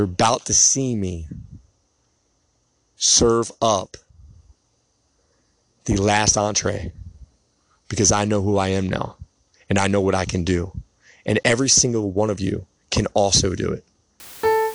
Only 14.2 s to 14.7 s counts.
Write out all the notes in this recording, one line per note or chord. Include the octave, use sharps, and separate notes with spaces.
A4